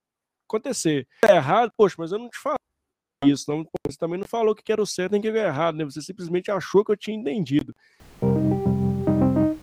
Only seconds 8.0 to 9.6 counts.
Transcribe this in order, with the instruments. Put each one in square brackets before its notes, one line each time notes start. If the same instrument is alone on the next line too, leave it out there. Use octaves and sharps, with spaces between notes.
[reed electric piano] F2 C3 G3 A#4
D#4
G4
F2 C3 G3
F2 C3 G3 D#4
C4
D#4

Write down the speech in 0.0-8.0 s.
acontecer. É errado, poxa, mas eu não te falo isso, não, você também não falou que era o certo nem que era errado, né, você simplesmente achou que eu tinha entendido.